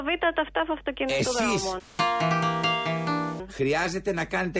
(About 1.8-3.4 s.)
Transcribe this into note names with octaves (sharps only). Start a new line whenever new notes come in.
A#3 F4
E3
G4
A#3
A#3 F5
E3
D4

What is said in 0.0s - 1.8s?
Β ταυτάφ αυτοκινητοδρόμων.